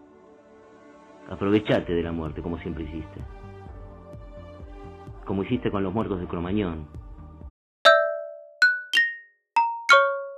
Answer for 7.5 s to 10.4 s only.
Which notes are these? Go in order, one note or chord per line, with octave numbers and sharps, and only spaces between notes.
D5 E5 E6 G6
F#6
A#6 F7 G7
A#5
C#5 C#6 F6 C#7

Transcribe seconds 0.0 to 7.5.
Aprovechate de la muerte, como siempre hiciste. Como hiciste con los muertos de Cromañón.